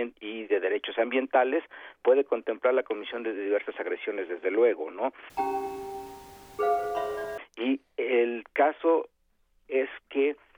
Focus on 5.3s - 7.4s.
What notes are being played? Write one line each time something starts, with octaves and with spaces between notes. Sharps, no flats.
C#4 G4 G5 A#5
G#4 B4 C5 F5
C#5 E5 B5 C6
D5